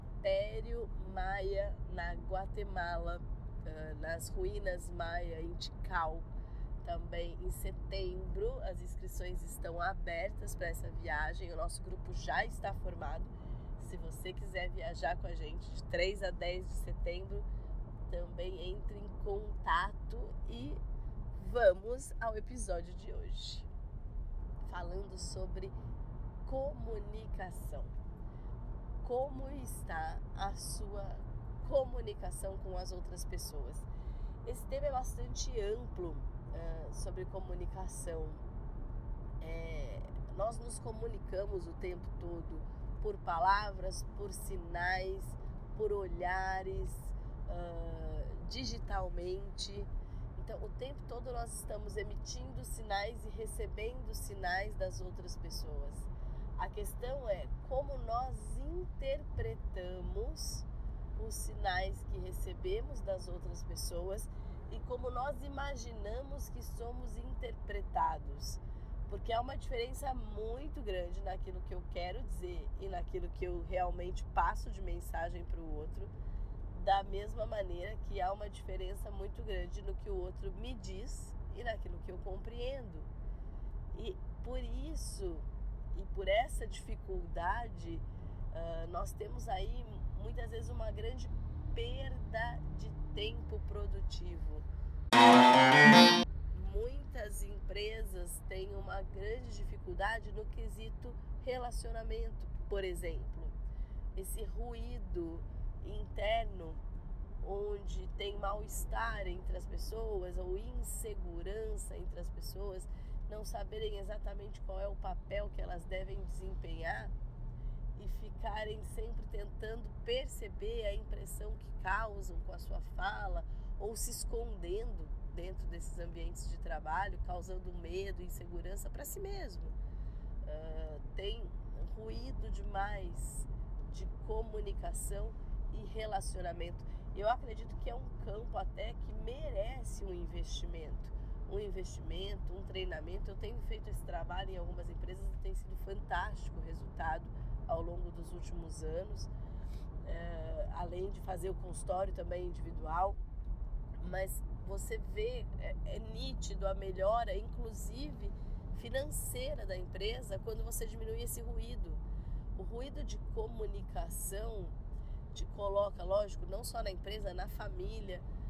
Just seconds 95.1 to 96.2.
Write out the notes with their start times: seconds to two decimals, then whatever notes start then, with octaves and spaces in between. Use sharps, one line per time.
95.13 A#2 B3
95.33 B2
95.53 C3
95.72 D3
95.84 A3
95.92 F3 A#3